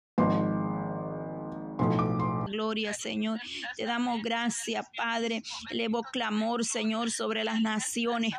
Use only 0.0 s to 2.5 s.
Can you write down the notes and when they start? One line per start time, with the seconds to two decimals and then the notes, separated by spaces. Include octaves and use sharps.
0.18 G#1 G#2 F3 C6
1.79 B1 A2 F3 C6
1.99 D6
2.19 C6